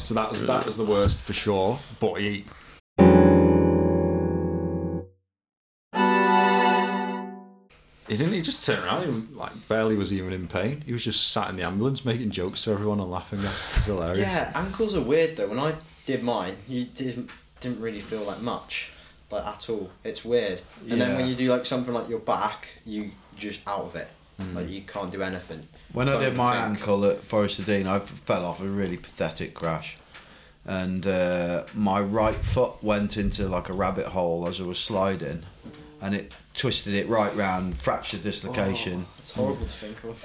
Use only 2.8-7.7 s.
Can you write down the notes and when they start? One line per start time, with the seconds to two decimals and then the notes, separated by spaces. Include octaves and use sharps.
2.98 F2 E3 F#3 G#3 C#4 D4
5.95 G3 B3 F#4 F#5 A5 B5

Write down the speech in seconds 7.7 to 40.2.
He didn't. He just turned around. He was, like barely was even in pain. He was just sat in the ambulance making jokes to everyone and laughing. That's hilarious. Yeah, ankles are weird though. When I did mine, you didn't didn't really feel like much, like at all. It's weird. And then when you do like something like your back, you just out of it. Like you can't do anything. When I did my think. ankle at Forest Dean, I fell off a really pathetic crash. And uh, my right foot went into like a rabbit hole as I was sliding. And it twisted it right round, fractured dislocation. Oh, it's horrible to think of.